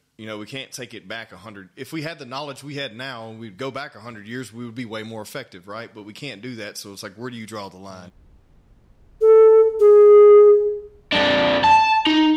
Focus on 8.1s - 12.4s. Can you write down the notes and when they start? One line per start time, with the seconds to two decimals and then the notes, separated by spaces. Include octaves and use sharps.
9.21 A4
9.80 G#4
11.13 F2 D4
11.64 A5
12.07 D#4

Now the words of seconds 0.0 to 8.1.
You know, we can't take it back a hundred. If we had the knowledge we had now, and we'd go back a hundred years, we would be way more effective, right? But we can't do that. So it's like, where do you draw the line?